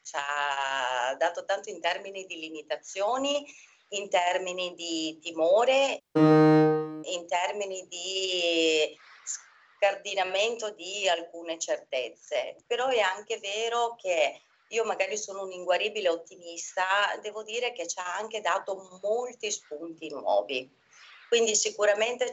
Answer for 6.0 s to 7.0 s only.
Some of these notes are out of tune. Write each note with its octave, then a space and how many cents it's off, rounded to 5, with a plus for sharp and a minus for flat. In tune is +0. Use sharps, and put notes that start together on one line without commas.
D#3 -5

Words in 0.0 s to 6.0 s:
ci ha dato tanto in termini di limitazioni, in termini di timore,